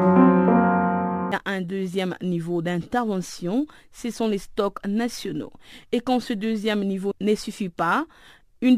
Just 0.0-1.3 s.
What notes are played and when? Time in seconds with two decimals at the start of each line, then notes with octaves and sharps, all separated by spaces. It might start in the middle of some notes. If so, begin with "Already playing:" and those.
Already playing: F3 F#3
0.16 C4
0.48 A#3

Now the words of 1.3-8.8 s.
a un deuxième niveau d'intervention, ce sont les stocks nationaux. Et quand ce deuxième niveau ne suffit pas, une